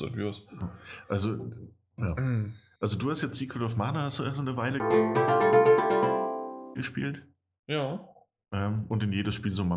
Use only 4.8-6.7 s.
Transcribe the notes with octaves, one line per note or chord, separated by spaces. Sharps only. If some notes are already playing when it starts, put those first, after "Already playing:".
Already playing: A2 F4 G4 A4 B4
F3 A3
D3 E4 G4
D4 F4
G3 F4 A4
F4 A4
D3 F4 A4
E4 G4
G3 D4 F4
C4 E4